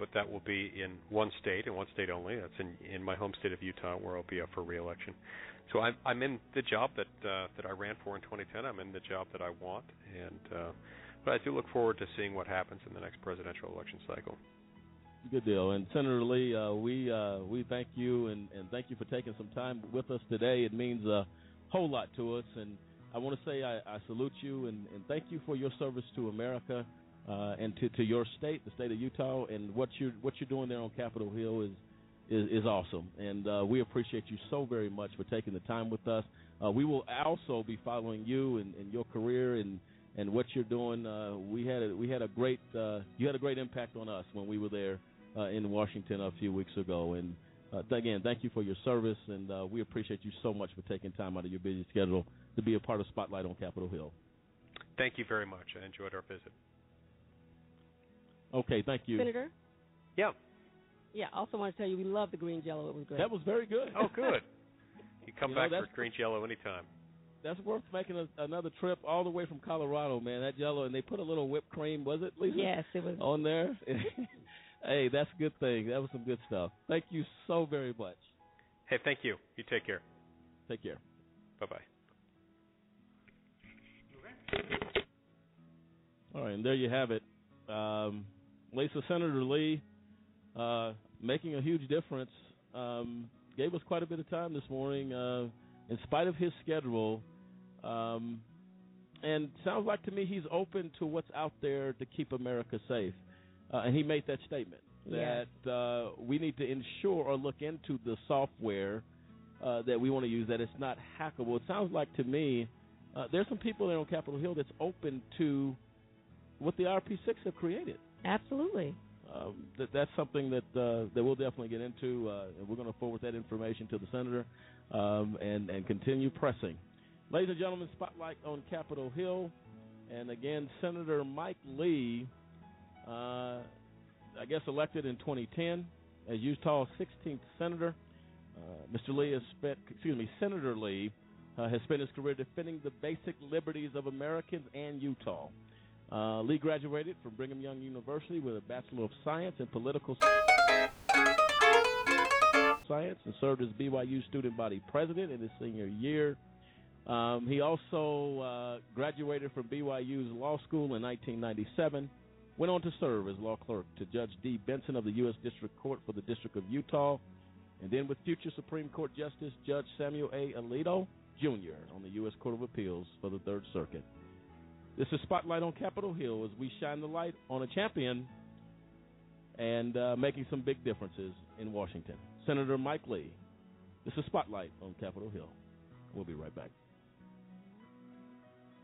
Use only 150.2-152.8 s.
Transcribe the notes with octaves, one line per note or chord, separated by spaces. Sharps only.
C4 D#4 G#4 D#5
F#5
F5
C4 D#4 G#4 E5
G5
C#4 F4 G#4 F#5
E5
D#5
D5
C#4 F4 G#4 A4
A#4
B4
C#4 F4 A4 C5
B4
C5
C#5
D#5
C#4 F4 A4 D5